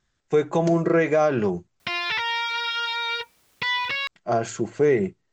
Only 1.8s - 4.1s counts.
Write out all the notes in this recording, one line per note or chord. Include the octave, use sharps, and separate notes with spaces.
F4
A4
A#4
B4
C#5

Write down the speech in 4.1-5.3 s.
a su fe,